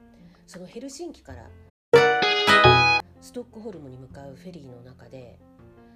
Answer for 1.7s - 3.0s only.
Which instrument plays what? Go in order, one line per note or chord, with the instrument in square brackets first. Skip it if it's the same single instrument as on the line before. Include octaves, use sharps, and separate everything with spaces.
[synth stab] C#3 A#4 [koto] E4 D5 F#5
[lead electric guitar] G#4
[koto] E4 B4 D#5
[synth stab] F2 B2 [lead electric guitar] G#5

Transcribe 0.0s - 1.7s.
そのヘルシンキから